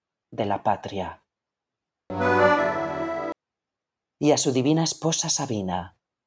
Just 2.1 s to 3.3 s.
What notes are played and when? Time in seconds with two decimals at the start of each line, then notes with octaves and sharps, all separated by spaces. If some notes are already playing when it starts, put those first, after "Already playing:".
Already playing: G2 F#3
2.20 B3 B4
2.38 D4 D5
2.57 E2 D3 F#3 E4 E5
3.14 D3 G3 B3